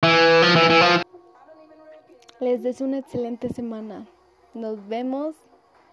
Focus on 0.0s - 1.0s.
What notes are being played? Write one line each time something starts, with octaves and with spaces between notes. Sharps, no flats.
E3
F3
E3
E3
F3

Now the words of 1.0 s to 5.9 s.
Les deseo una excelente semana. Nos vemos.